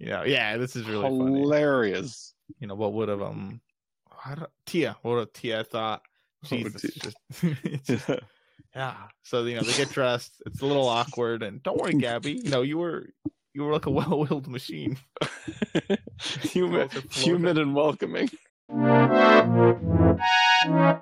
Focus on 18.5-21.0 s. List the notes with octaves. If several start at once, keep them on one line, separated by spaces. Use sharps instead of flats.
C3 A#3 D4
A3 B3 D4 F#4 C5 E5
A#2 F3 A#3
F2 G#2 E3
F#5 G#5 A#5
E3 C#4 D#4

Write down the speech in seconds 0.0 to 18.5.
Yeah, yeah, this is really funny. Hilarious. You know, what would have um, I don't, Tia? What would Tia thought? Jesus, just, just- yeah. So you know, they get dressed. It's a little awkward, and don't worry, Gabby. You know, you were you were like a well-oiled machine. human, human and welcoming.